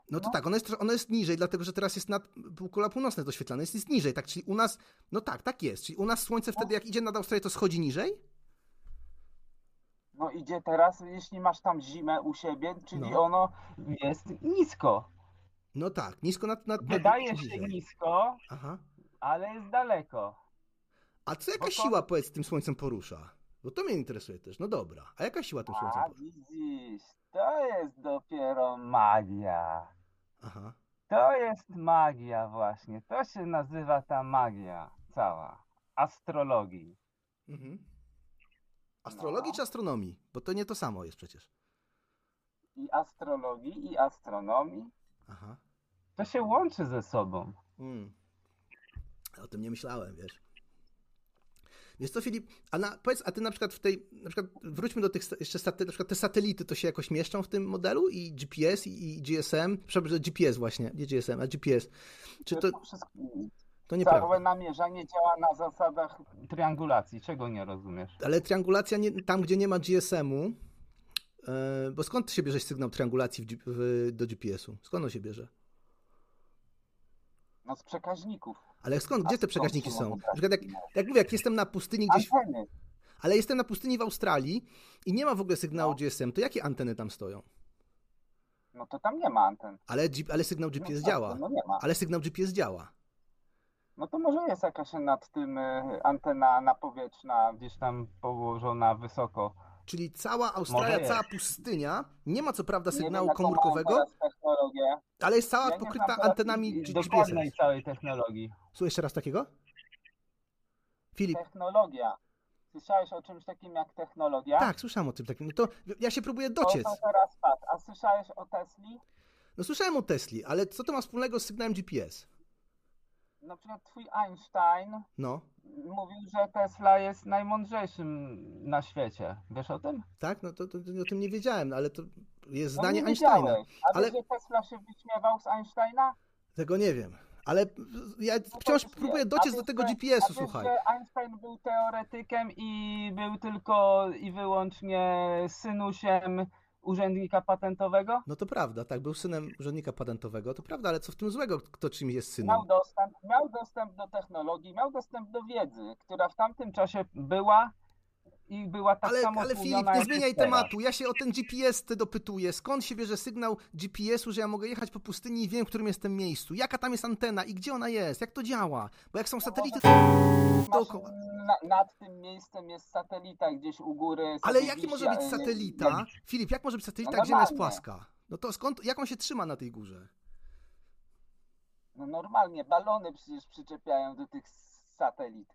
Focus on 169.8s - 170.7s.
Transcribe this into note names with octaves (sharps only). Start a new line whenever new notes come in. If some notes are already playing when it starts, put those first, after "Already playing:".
G2 C#3 B3 G5 A5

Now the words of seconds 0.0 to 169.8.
No to tak, ona jest, ona jest niżej, dlatego że teraz jest nad półkula północna doświetlana, jest, jest niżej, tak? Czyli u nas, no tak, tak jest. Czyli u nas słońce wtedy, jak idzie nad Australię, to schodzi niżej? No idzie teraz, jeśli masz tam zimę u siebie, czyli No. ono jest nisko. No tak, nisko nad... nad, nad Wydaje się niżej. nisko, Aha. ale jest daleko. A co jaka Bo to- siła, powiedz, tym słońcem porusza? Bo to mnie interesuje też. No dobra. A jaka siła tym słońcem A widzisz, to jest dopiero magia. Aha. To jest magia właśnie. To się nazywa ta magia cała. Astrologii. Mhm. Astrologii czy astronomii? Bo to nie to samo jest przecież. I astrologii, i astronomii. Aha. To się łączy ze sobą. Mm. O tym nie myślałem, wiesz. Wiesz co, Filip, a na, powiedz, a ty na przykład w tej, na przykład wróćmy do tych jeszcze sate, na przykład te satelity, to się jakoś mieszczą w tym modelu? I GPS, i, i GSM? Przepraszam, że GPS właśnie, nie GSM, a GPS. Czy to, To to nieprawda? całe namierzanie działa na zasadach triangulacji. Czego nie rozumiesz? Ale triangulacja nie, tam, gdzie nie ma GSM-u, e, bo skąd się bierze sygnał triangulacji w, w, do GPS-u? Skąd on się bierze? No z przekaźników. Ale skąd, gdzie te przekaźniki są? Na przykład jak, jak mówię, jak jestem na pustyni gdzieś, Anteny. ale jestem na pustyni w Australii i nie ma w ogóle sygnału GSM, to jakie anteny tam stoją? No to tam nie ma anten. Ale, ale sygnał GPS tak, działa. no nie ma. Ale sygnał GPS działa. No to może jest jakaś nad tym y, antena napowietrzna, gdzieś tam położona wysoko. Czyli cała Australia, cała pustynia, nie ma co prawda Nie sygnału komórkowego, ale jest cała Ja nie pokryta antenami GPS. całej technologii. Słuchaj jeszcze raz takiego? Filip, Technologia. Słyszałeś o czymś takim jak technologia? tak, słyszałem o tym takim. No to ja się próbuję dociec. To teraz patrz. A słyszałeś o Tesli? No słyszałem o Tesli, ale co to ma wspólnego z sygnałem GPS? Na przykład twój Einstein No, mówił, że Tesla jest najmądrzejszym na świecie. Wiesz o tym? tak? No to, to, to o tym nie wiedziałem, ale to jest No zdanie nie Einsteina. A Ale wiesz, że Tesla się wyśmiewał z Einsteina? tego nie wiem. Ale ja No wciąż próbuję dociec do tego GPS-u, słuchaj. że Einstein był teoretykiem i był tylko i wyłącznie synusiem urzędnika patentowego? No to prawda, tak, był synem urzędnika patentowego, to prawda, ale co w tym złego, kto czymś jest synem? Miał dostęp, miał dostęp do technologii, miał dostęp do wiedzy, która w tamtym czasie była i była tak Ale, samo ale Filip, nie zmieniaj tematu. Ja się o ten GPS ty dopytuję. Skąd się bierze sygnał GPS-u, że ja mogę jechać po pustyni i wiem, w którym jestem miejscu? Jaka tam jest antena i gdzie ona jest? Jak to działa? Bo jak są satelity